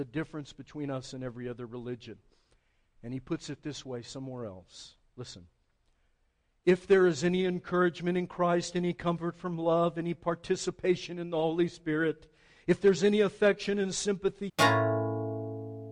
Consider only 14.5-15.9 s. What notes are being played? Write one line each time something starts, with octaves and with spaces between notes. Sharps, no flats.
A2 C#4 E4 F4 A#4 A#5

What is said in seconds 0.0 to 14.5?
difference between us and every other religion. And he puts it this way somewhere else. Listen. If there is any encouragement in Christ, any comfort from love, any participation in the Holy Spirit, if there's any affection and sympathy,